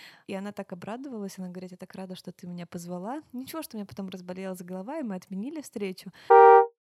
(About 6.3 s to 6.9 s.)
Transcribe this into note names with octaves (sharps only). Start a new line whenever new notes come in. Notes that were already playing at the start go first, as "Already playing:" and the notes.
Already playing: G4 A#4